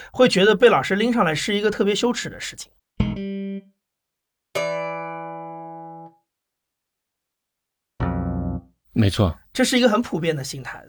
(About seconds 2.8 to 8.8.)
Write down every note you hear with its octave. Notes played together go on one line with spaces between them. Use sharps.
E1 B1 D#3 G#3
G3
E3 D5
B1 F2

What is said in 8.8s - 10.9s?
没错，这是一个很普遍的心态。